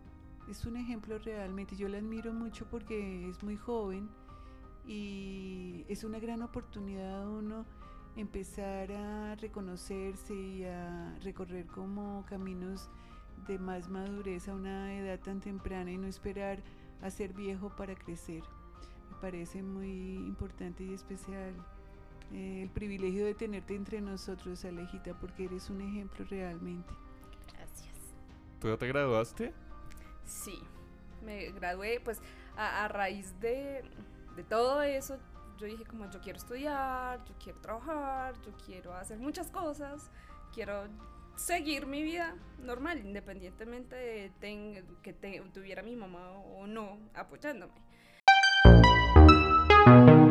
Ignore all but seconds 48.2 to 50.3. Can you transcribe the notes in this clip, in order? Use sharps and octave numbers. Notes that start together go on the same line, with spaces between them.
G5
G6
A#1
B5
D#2
E6
G#4
B2
D#3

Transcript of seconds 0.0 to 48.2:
es un ejemplo realmente. Yo la admiro mucho porque es muy joven y es una gran oportunidad uno empezar a reconocerse y a recorrer como caminos de más madurez a una edad tan temprana y no esperar a ser viejo para crecer. Me parece muy importante y especial eh, el privilegio de tenerte entre nosotros, Alejita, porque eres un ejemplo realmente. Gracias. ¿Tú ya te graduaste? Sí, me gradué pues a, a raíz de, de todo eso. Yo dije como yo quiero estudiar, yo quiero trabajar, yo quiero hacer muchas cosas, quiero seguir mi vida normal, independientemente de ten- que te- tuviera mi mamá o no apoyándome.